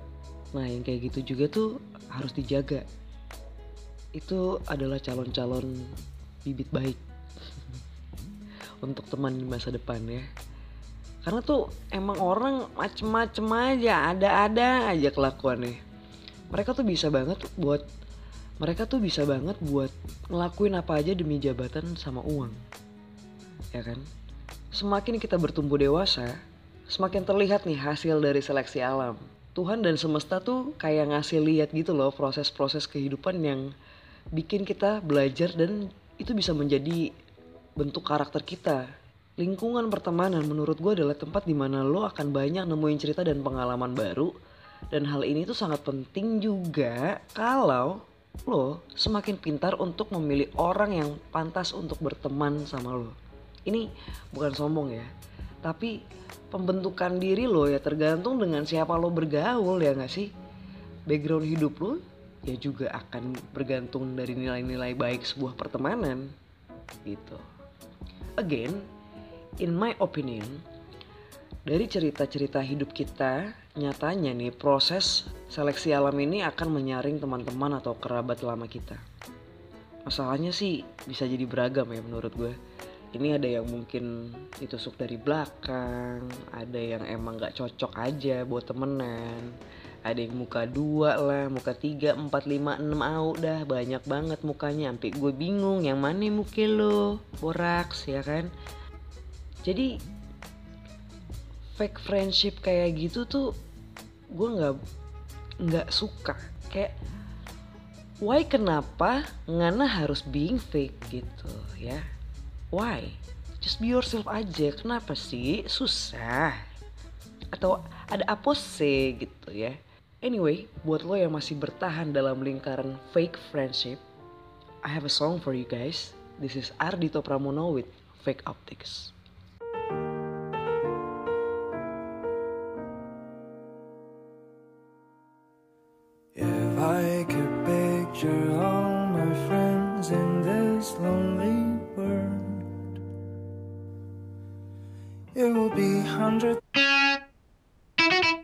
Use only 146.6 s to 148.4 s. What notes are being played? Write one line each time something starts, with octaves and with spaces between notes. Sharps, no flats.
C#4
E4
F#4
E4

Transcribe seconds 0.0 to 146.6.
Nah yang kayak gitu juga tuh harus dijaga. Itu adalah calon-calon bibit baik untuk teman di masa depan ya. Karena tuh emang orang macem-macem aja, ada-ada aja kelakuannya. Mereka tuh bisa banget buat mereka tuh bisa banget buat ngelakuin apa aja demi jabatan sama uang. Ya kan? Semakin kita bertumbuh dewasa, semakin terlihat nih hasil dari seleksi alam. Tuhan dan semesta tuh kayak ngasih lihat gitu loh proses-proses kehidupan yang bikin kita belajar dan itu bisa menjadi bentuk karakter kita. Lingkungan pertemanan menurut gue adalah tempat di mana lo akan banyak nemuin cerita dan pengalaman baru. Dan hal ini tuh sangat penting juga kalau lo semakin pintar untuk memilih orang yang pantas untuk berteman sama lo ini bukan sombong ya tapi pembentukan diri lo ya tergantung dengan siapa lo bergaul ya gak sih? Background hidup lo ya juga akan bergantung dari nilai-nilai baik sebuah pertemanan gitu. Again in my opinion dari cerita-cerita hidup kita nyatanya nih proses seleksi alam ini akan menyaring teman-teman atau kerabat lama kita. Masalahnya sih bisa jadi beragam ya menurut gue ini ada yang mungkin ditusuk dari belakang ada yang emang gak cocok aja buat temenan. Ada yang muka dua lah muka tiga empat lima enam au dah banyak banget mukanya. Sampai gue bingung yang mana muka lo? Boraks ya kan? Jadi fake friendship kayak gitu tuh gue nggak nggak suka. Kayak why kenapa ngana harus being fake gitu ya Why? Just be yourself aja. Kenapa sih? Susah. Atau ada apa sih gitu ya. Anyway, buat lo yang masih bertahan dalam lingkaran fake friendship, I have a song for you guys. This is Ardito Pramono with Fake Optics. Hundred